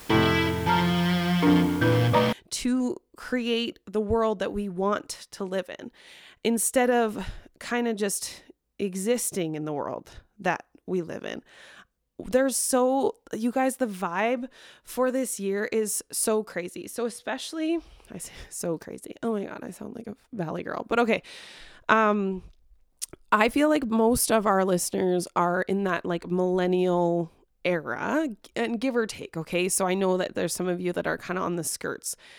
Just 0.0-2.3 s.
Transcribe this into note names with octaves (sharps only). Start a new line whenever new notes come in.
F2 A2 C3 F3 E4
F3 A5 A#5 F6
F2 D4 A#4
A#2 E3 B4 G6
B1 A3 B4 D5 D#5 A#5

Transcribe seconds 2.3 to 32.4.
to create the world that we want to live in, instead of kind of just existing in the world that we live in there's so you guys the vibe for this year is so crazy. So especially i say so crazy. Oh my god i sound like a valley girl but okay. Um i feel like most of our listeners are in that like millennial era and give or take okay? So i know that there's some of you that are kind of on the skirts